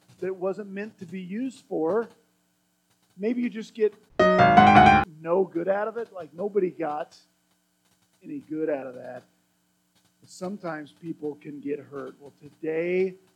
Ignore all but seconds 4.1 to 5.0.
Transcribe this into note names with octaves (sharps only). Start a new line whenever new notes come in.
F#3 D#5
G#1 F5
G#2 F#5
G5
D2 F#5
G5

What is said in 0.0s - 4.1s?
that it wasn't meant to be used for, maybe you just get